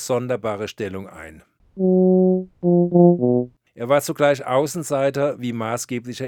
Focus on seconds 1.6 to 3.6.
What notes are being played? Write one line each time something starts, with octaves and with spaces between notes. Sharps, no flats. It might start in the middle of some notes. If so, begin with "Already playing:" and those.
F#3
F3
F3
B2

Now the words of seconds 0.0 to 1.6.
sonderbare Stellung ein.